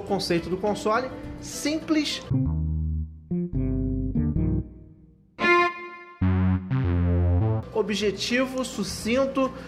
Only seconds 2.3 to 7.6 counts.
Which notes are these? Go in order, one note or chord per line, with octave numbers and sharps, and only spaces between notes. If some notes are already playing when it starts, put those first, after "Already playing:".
A#2 C#3 C4
D#2
F3
G1 C3
D#2 D3 A#3
B1 G2 D#3 F3
F4
F#2
C3
F2
A2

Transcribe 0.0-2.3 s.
conceito do console simples,